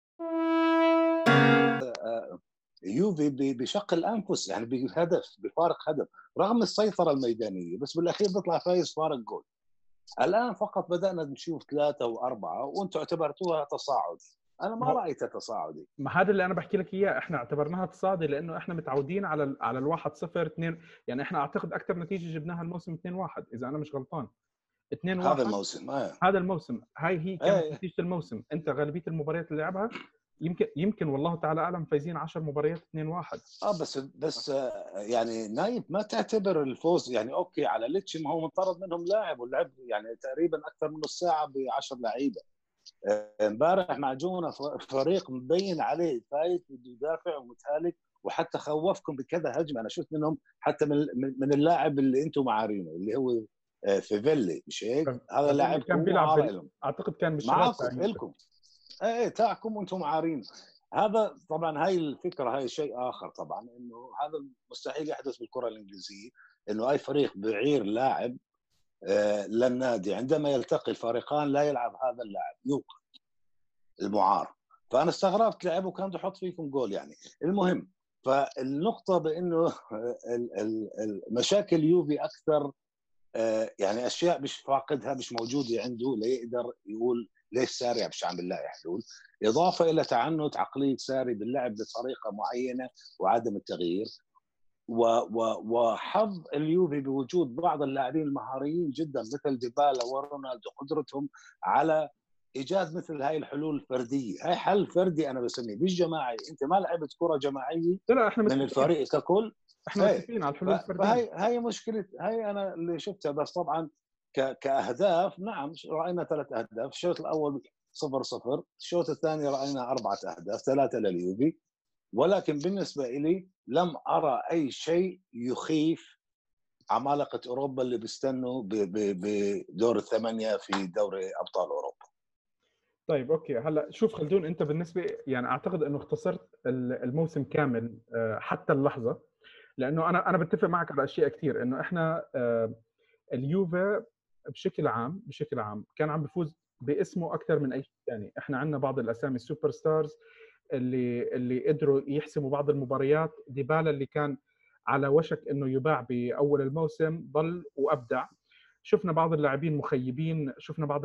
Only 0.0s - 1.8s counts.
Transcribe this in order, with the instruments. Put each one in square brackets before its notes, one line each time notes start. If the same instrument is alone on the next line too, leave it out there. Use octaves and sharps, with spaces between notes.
[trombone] E4
[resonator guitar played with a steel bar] C#3 A#3 B3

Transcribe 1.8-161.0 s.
آه، يوفي بشق الأنفس يعني بهدف بفارق هدف رغم السيطرة الميدانية. بس بالأخير بيطلع فايز فارق جول. الآن فقط بدأنا نشوف ثلاثة وأربعة وأنتم اعتبرتوها تصاعدي أنا ما رايتها تصاعدي. ما هذا اللي أنا بحكي لك إياه. إحنا اعتبرناها تصاعدي لأنه إحنا متعودين على ال على الواحد صفر اثنين. يعني إحنا أعتقد أكثر نتيجة جبناها الموسم 2 1 إذا أنا مش غلطان. 2 هذا 1 الموسم آه. هذا الموسم. هاي هي كانت إيه. نتيجة الموسم؟ أنت غالبية المباريات اللي لعبها يمكن يمكن والله تعالى أعلم فايزين 10 مباريات 2 1 آه بس بس آه، يعني نايف ما تعتبر الفوز يعني okay على ليتشي ما هو مطرد منهم لاعب ولعب يعني تقريبا أكثر من نص ساعة ب 10 لعيبة. آه، امبارح معجونه ف- فريق مبين عليه فايت بده يدافع ومتهالك وحتى خوفكم بكذا هجمة. أنا شفت منهم حتى من من- من اللاعب اللي أنتم معارينه اللي هو آه، فيفيلي مش هيك؟ هذا لاعب كان بيلعب. أعتقد كان بالشباب معاكم تقريباً. الكم إيه إيه تاعكم وأنتم عارين هذا طبعا هاي الفكرة هاي شيء آخر طبعا إنه هذا مستحيل يحدث بالكرة الإنجليزية إنه أي فريق بيعير لاعب آه للنادي عندما يلتقي الفريقان لا يلعب هذا اللاعب يوقف المعار فأنا استغربت لعبه كان بده يحط فيكم جول يعني المهم فالنقطة بإنه ال- ال- ال- مشاكل يوفي أكثر آه، يعني أشياء مش فاقدها مش موجودة عنده ليقدر يقول ليش ساري مش عم بنلاقي حلول؟ إضافة إلى تعنت عقلية ساري باللعب بطريقة معينة وعدم التغيير. وحظ اليوفي بوجود بعض اللاعبين المهاريين جدا مثل ديبالا ورونالدو قدرتهم على ايجاد مثل هاي الحلول الفرديه هاي حل فردي أنا بسميه مش جماعي. أنت ما لعبت كرة جماعية لا إحنا من الفريق ككل؟ إحنا إيه. متفقين على الحلول الفردية. فهي هي مشكلة هي أنا اللي شفتها بس طبعا ك- كأهداف نعم رأينا ثلاث أهداف. الشوط الأول صفر صفر الشوط الثاني رأينا أربعة أهداف ثلاثة لليوفي. ولكن بالنسبة لي لم أرى أي شيء يخيف عمالقة أوروبا اللي بيستنوا بدور الثمانية في دوري أبطال أوروبا. طيب okay. هلأ شوف خلدون أنت بالنسبة يعني أعتقد إنه اختصرت ال- الموسم كامل آه، حتى اللحظة. لأنه أنا أنا بتفق معك على أشياء كثير إنه إحنا آه، اليوفا بشكل عام بشكل عام كان عم بفوز باسمه أكثر من أي شيء ثاني إحنا عندنا بعض الأسامي ال superstars اللي اللي قدروا يحسموا بعض المباريات. ديبالا اللي كان على وشك إنه يباع بأول الموسم ضل وأبدع. شفنا بعض اللاعبين مخيبين شفنا بعض